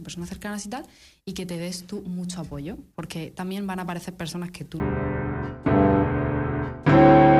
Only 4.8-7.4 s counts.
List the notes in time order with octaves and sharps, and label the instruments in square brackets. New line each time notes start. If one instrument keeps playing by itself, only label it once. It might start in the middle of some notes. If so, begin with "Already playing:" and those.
Already playing: [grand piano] E1 D2 D3 G3
[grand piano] E1 D2 D3 A3 [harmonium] G2
[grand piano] D2 D3 G3 C4 [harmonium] A2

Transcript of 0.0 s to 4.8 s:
personas cercanas y tal, y que te des tú mucho apoyo, porque también van a aparecer personas que tú